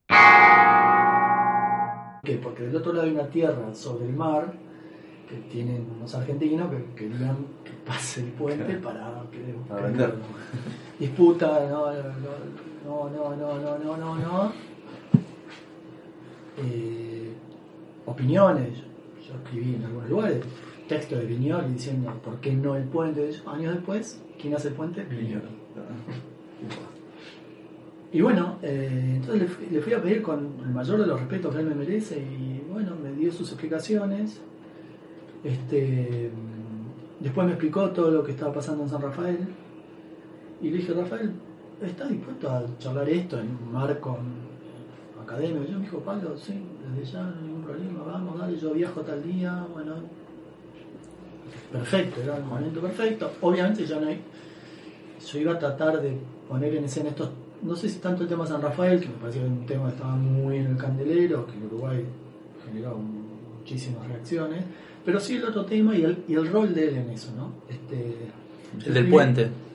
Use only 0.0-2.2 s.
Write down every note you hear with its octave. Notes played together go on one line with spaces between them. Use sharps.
B1 A#2 G#3 F#4